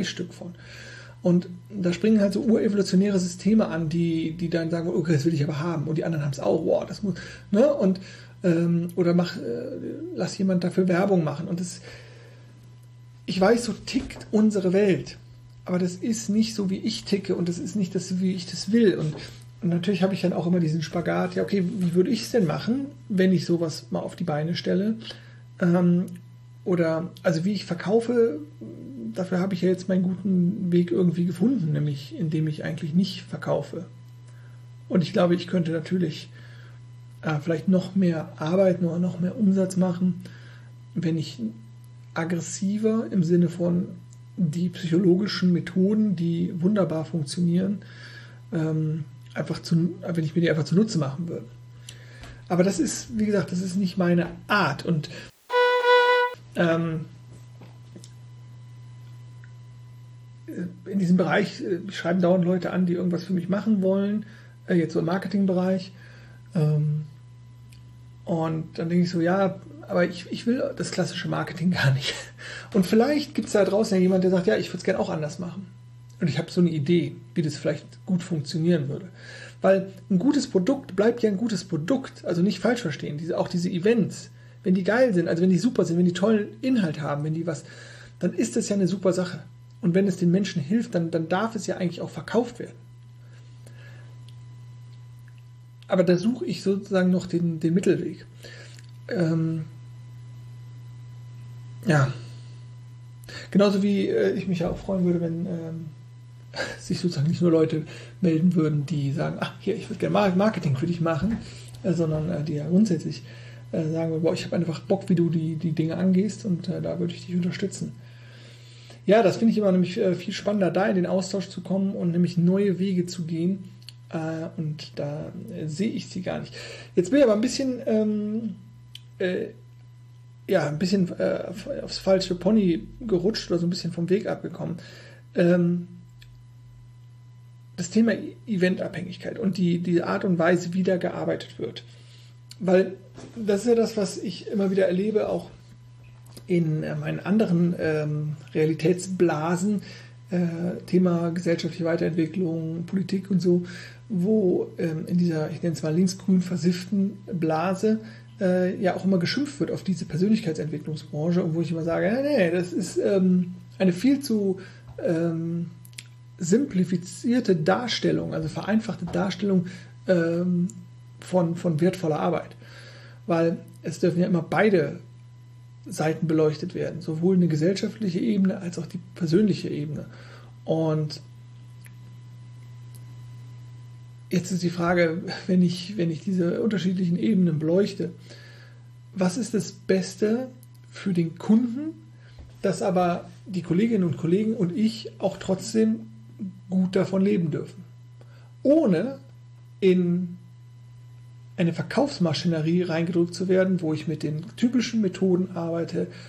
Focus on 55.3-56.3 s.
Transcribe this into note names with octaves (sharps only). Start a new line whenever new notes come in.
B4
B4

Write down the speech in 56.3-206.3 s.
ähm, in diesem Bereich äh, schreiben dauernd Leute an, die irgendwas für mich machen wollen, äh, jetzt so im Marketingbereich. Ähm, und dann denke ich so, ja, aber ich, ich will das klassische Marketing gar nicht. Und vielleicht gibt es da draußen ja jemand, der sagt, ja, ich würde es gerne auch anders machen. Und ich habe so eine Idee, wie das vielleicht gut funktionieren würde. Weil ein gutes Produkt bleibt ja ein gutes Produkt. Also nicht falsch verstehen. Diese, auch diese Events, wenn die geil sind, also wenn die super sind, wenn die tollen Inhalt haben, wenn die was, dann ist das ja eine super Sache. Und wenn es den Menschen hilft, dann, dann darf es ja eigentlich auch verkauft werden. Aber da suche ich sozusagen noch den, den Mittelweg. Ähm, ja, genauso wie äh, ich mich ja auch freuen würde, wenn ähm, sich sozusagen nicht nur Leute melden würden, die sagen, ach hier, ich würde gerne Marketing für dich machen, äh, sondern äh, die ja grundsätzlich äh, sagen, boah, ich habe einfach Bock, wie du die, die Dinge angehst und äh, da würde ich dich unterstützen. Ja, das finde ich immer nämlich äh, viel spannender, da in den Austausch zu kommen und nämlich neue Wege zu gehen. Äh, und da äh, sehe ich sie gar nicht. Jetzt bin ich aber ein bisschen, ähm, äh, ja, ein bisschen äh, aufs falsche Pony gerutscht oder so ein bisschen vom Weg abgekommen. Ähm, das Thema Eventabhängigkeit und die, die Art und Weise, wie da gearbeitet wird. Weil das ist ja das, was ich immer wieder erlebe, auch in meinen anderen ähm, Realitätsblasen, äh, Thema gesellschaftliche Weiterentwicklung, Politik und so, wo ähm, in dieser, ich nenne es mal linksgrün versifften Blase, äh, ja auch immer geschimpft wird auf diese Persönlichkeitsentwicklungsbranche und wo ich immer sage, ja, nee, das ist ähm, eine viel zu ähm, simplifizierte Darstellung, also vereinfachte Darstellung ähm, von, von wertvoller Arbeit. Weil es dürfen ja immer beide Seiten beleuchtet werden, sowohl eine gesellschaftliche Ebene als auch die persönliche Ebene. Und jetzt ist die Frage, wenn ich, wenn ich diese unterschiedlichen Ebenen beleuchte, was ist das Beste für den Kunden, dass aber die Kolleginnen und Kollegen und ich auch trotzdem gut davon leben dürfen, ohne in eine Verkaufsmaschinerie reingedrückt zu werden, wo ich mit den typischen Methoden arbeite